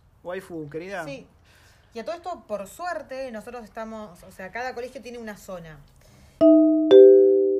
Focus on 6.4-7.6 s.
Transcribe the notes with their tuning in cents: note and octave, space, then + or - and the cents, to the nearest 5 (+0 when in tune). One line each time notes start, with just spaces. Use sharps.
D#4 +0 E5 -10
G4 +0 C5 -45